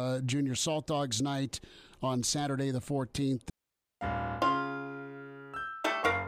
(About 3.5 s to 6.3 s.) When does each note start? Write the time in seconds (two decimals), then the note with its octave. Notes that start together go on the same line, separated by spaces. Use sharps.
4.01 D1 G2 F5
4.42 C#3 F4
5.54 E6 G6
5.84 G3 A3 A4
6.04 F#1 A#4 F5 C#6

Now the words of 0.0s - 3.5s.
Junior Salt Dogs Night on Saturday the 14th.